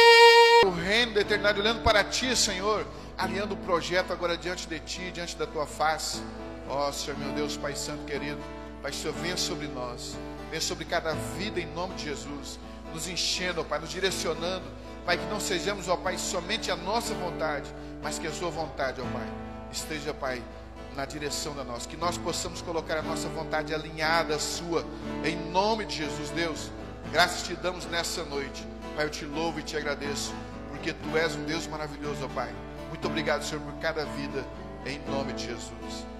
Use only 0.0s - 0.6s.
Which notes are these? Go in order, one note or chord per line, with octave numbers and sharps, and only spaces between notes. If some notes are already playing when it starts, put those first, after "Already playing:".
Already playing: A#4